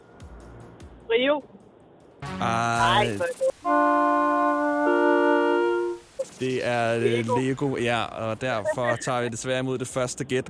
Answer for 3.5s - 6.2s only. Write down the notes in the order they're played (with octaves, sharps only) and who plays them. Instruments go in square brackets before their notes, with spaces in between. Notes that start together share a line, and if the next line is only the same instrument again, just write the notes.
[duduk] D4 [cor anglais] F4 [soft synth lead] F5
[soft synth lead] F4 [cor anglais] A#4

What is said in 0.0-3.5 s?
Rio. Ej, hvor er